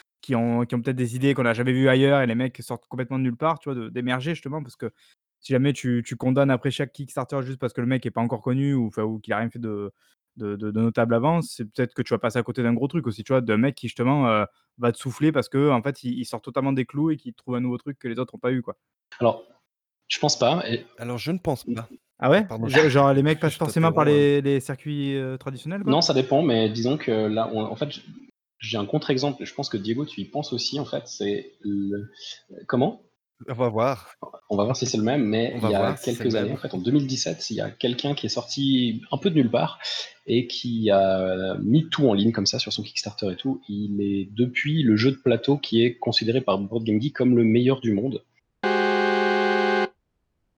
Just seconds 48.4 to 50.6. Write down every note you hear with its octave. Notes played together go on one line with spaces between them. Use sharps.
G#3 F#4 G4 C5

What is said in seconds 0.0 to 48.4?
qui ont qui ont peut-être des idées qu'on n'a jamais vues ailleurs et les mecs sortent complètement de nulle part, tu vois, d'émerger justement? Parce que si jamais tu tu condamnes après chaque Kickstarter juste parce que le mec est pas encore connu ou ou qu'il a rien fait de de de de notable avant, c'est peut-être que tu vas passer à côté d'un gros truc aussi, tu vois? D'un mec qui justement, heu, va te souffler parce qu'en fait, il il sort totalement des clous et qu'il trouve un nouveau truc que les autres ont pas eu, quoi. Alors, je pense pas et Alors je ne pense pas. Ah ouais? Pardon, Ge genre les mecs passent forcément par hein. les les circuits, heu, traditionnels, quoi? non, ça dépend, mais disons que là, on en fait, j'ai un contre-exemple je pense que Diego, tu y penses aussi en fait, c'est le comment? On va voir. On va voir si c'est le même, mais il y a si quelques années, en fait, en 2017, il y a quelqu'un qui est sorti un peu de nulle part et qui a mis tout en ligne comme ça sur son Kickstarter et tout. Il est depuis le jeu de plateau qui est considéré par Board Game Geek comme le meilleur du monde.